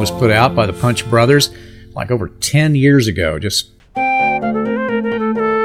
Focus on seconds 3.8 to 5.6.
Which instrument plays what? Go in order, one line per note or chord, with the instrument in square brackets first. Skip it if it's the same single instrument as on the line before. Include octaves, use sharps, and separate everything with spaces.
[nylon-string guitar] C4 [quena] G5
[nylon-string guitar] D2
[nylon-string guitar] A3 [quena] F5
[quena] A4
[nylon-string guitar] C4 [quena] A#4
[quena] C5
[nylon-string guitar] A3 [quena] A#4
[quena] A#4
[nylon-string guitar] A3
[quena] A4
[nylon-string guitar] D#2 [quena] A#4
[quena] A4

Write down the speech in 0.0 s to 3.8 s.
was put out by the Punch Brothers, like over 10 years ago. Just